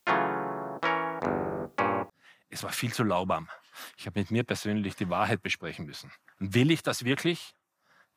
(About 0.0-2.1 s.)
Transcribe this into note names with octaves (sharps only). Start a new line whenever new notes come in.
C#3 E3 F#3 A3 F4
E3 C#4 A#4 C#5
G1 E2
G2 A#2 C#4